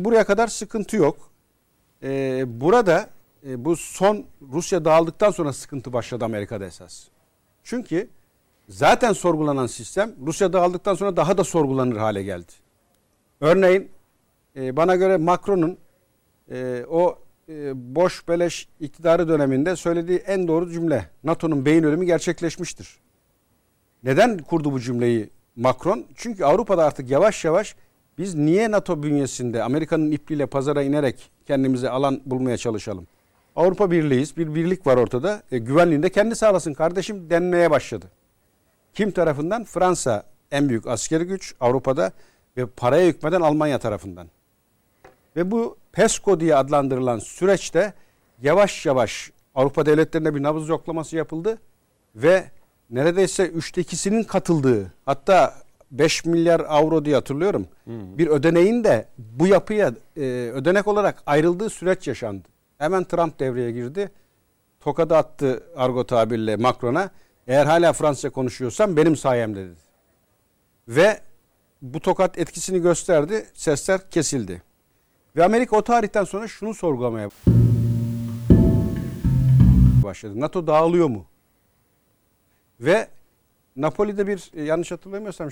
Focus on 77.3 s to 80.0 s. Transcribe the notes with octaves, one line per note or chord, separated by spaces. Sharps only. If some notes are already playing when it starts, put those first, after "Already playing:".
A#2
A3
C3
B1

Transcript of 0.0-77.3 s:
buraya kadar sıkıntı yok. Ee, burada e, bu son Rusya dağıldıktan sonra sıkıntı başladı Amerika'da esas. Çünkü zaten sorgulanan sistem Rusya dağıldıktan sonra daha da sorgulanır hale geldi. Örneğin e, bana göre Macron'un e, o e, boş beleş iktidarı döneminde söylediği en doğru cümle NATO'nun beyin ölümü gerçekleşmiştir. Neden kurdu bu cümleyi Macron? Çünkü Avrupa'da artık yavaş yavaş biz niye NATO bünyesinde Amerika'nın ipliğiyle pazara inerek kendimize alan bulmaya çalışalım? Avrupa Birliği'yiz. Bir birlik var ortada. E, güvenliğini kendi sağlasın kardeşim denmeye başladı. Kim tarafından? Fransa en büyük askeri güç Avrupa'da ve paraya hükmeden Almanya tarafından. Ve bu PESCO diye adlandırılan süreçte yavaş yavaş Avrupa devletlerinde bir nabız yoklaması yapıldı ve neredeyse üçte ikisinin katıldığı hatta 5 milyar avro diye hatırlıyorum. Hmm. Bir ödeneğin de bu yapıya e, ödenek olarak ayrıldığı süreç yaşandı. Hemen Trump devreye girdi. Tokadı attı argo tabirle Macron'a. Eğer hala Fransızca konuşuyorsan benim sayemde dedi. Ve bu tokat etkisini gösterdi. Sesler kesildi. Ve Amerika o tarihten sonra şunu sorgulamaya